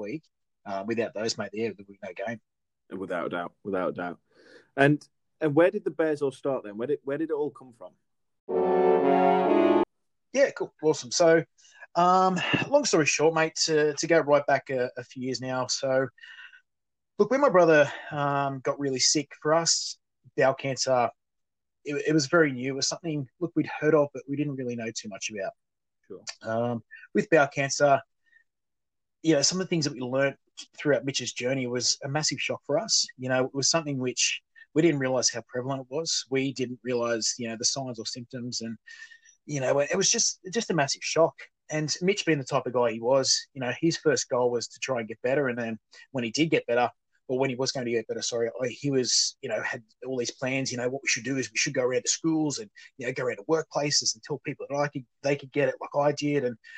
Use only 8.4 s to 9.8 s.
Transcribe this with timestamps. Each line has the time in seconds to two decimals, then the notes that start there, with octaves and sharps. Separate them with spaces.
8.50 F2 F#3 G3 A3 F#4 A4
9.00 C#3 F#3 C#4
9.44 A2 G#3 A3 D4 F4 F#4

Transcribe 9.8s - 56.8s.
Yeah, cool, awesome. So, um, long story short, mate, to, to go right back a, a few years now. So, look, when my brother um, got really sick for us, bowel cancer, it, it, was very new. It was something, look, we'd heard of, but we didn't really know too much about. Sure. Um, with bowel cancer, you know, some of the things that we learned throughout Mitch's journey was a massive shock for us. You know, it was something which we didn't realize how prevalent it was. We didn't realize, you know, the signs or symptoms, and you know, it was just just a massive shock. And Mitch, being the type of guy he was, you know, his first goal was to try and get better. And then when he did get better, or when he was going to get better, sorry, he was, you know, had all these plans. You know, what we should do is we should go around to schools and you know go around to workplaces and tell people that I could they could get it like I did, and